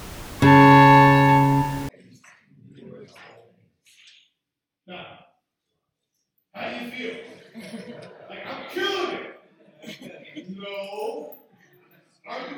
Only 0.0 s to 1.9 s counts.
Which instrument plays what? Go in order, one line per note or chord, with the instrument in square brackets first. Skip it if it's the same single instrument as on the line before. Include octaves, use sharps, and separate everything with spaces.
[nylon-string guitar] C#3 [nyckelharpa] C#5 A5